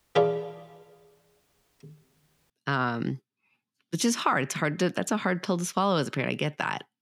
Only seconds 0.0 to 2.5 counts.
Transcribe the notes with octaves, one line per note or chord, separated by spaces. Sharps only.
E3 F4 G#4 A4 D5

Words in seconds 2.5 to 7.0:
Um, which is hard. It's hard to that's a hard pill to swallow as a parent. I get that.